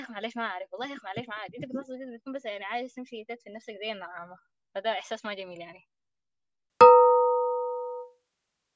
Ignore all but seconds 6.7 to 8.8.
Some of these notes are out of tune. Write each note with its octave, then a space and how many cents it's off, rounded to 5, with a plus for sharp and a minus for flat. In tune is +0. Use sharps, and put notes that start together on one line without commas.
B4 +0 A#5 -5 D#6 +0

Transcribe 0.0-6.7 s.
يا أخي معلش ما أعرف والله يا أخي معلش ما أعرف. أنت بتوصل كده بتكون بس يعني عايز تمشي تدفن نفسك زي النعامة. فده إحساس ما جميل يعني.